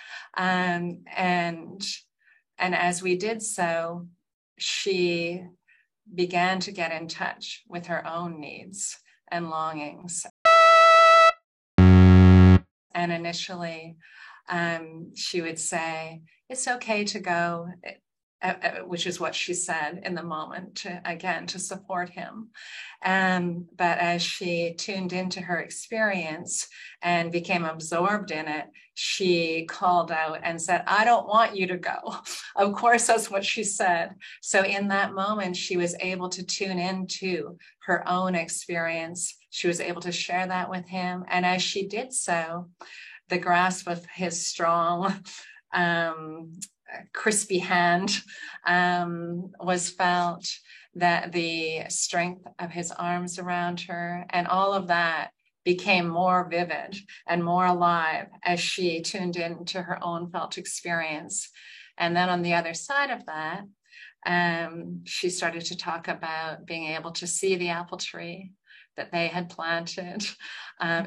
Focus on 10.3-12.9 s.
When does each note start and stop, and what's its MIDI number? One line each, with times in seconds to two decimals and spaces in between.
10.45 11.29 76
11.78 12.56 42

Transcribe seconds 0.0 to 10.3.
um, and and as we did so she began to get in touch with her own needs and longings.